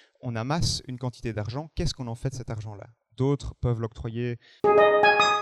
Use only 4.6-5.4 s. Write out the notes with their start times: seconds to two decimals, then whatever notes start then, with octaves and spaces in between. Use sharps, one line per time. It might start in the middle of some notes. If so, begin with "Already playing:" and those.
4.64 G#4
4.78 D#5
5.03 G#5
5.20 D#6